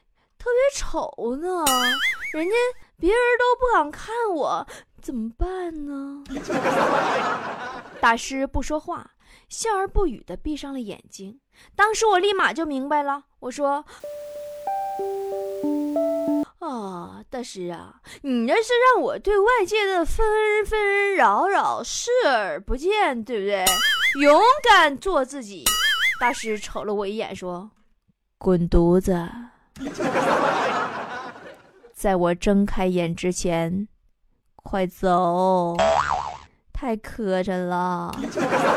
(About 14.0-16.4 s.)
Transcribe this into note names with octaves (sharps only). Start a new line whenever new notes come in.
D5
D5
G5
G4
D5
D4
E5
D4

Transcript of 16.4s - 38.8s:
：“啊，大师啊，你这是让我对外界的纷纷扰扰视而不见，对不对？勇敢做自己。”大师瞅了我一眼，说：“滚犊子！在我睁开眼之前，快走！太磕碜了，